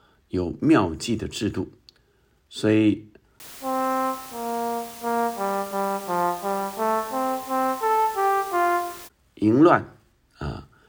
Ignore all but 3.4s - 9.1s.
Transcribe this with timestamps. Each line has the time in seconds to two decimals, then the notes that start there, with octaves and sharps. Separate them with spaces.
3.63 C4
4.33 A#3
5.03 A#3
5.38 G3
5.72 G3
6.08 F3
6.43 G3
6.78 A3
7.12 C4
7.48 C4
7.82 A4
8.17 G4
8.52 F4